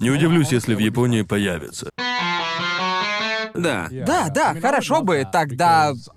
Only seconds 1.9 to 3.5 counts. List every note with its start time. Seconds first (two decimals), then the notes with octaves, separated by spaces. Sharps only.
1.99 B3
2.18 F3
2.39 E3
2.59 F3
2.79 F#3
3.01 G#3
3.20 A3